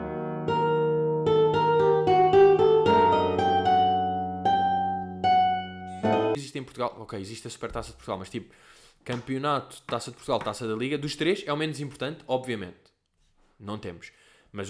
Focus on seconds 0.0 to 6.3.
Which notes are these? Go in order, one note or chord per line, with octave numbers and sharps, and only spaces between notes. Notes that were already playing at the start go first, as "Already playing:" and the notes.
Already playing: D#2 D#3 F#3
A#4
A4
A#4
G4
F#4
G4
A4
F#2 F#3 A3 D4 A#4
D#5
G5
F#5
G5
F#5
A2 A3 C4 D#4 F#5
D#5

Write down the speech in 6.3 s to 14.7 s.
existem em Portugal. Ok, existe a Super Taça de Portugal, mas tipo, campeonato, taça de Portugal, taça da Liga, dos três é o menos importante, obviamente. Não temos. Mas